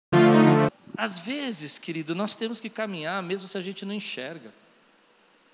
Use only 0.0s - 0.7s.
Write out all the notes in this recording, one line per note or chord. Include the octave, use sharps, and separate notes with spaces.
D3 F3 A3 F4
D#4